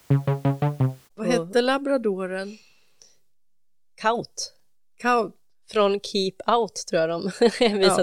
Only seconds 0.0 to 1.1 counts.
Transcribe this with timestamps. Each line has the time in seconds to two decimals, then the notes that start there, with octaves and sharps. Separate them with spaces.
0.10 C#3
0.27 C#3
0.45 C#3
0.62 D3
0.80 C3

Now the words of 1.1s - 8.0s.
Vad hette labradoren? Kaut. Kaut. Från Keep Out tror jag de visar ja.